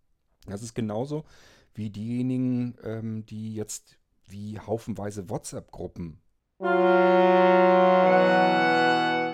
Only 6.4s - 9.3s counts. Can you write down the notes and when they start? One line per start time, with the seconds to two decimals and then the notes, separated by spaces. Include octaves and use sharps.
6.63 F#3 F4
8.04 B2 E3 F#5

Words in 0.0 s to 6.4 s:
Das ist genauso wie diejenigen, ähm, die jetzt wie haufenweise WhatsApp-Gruppen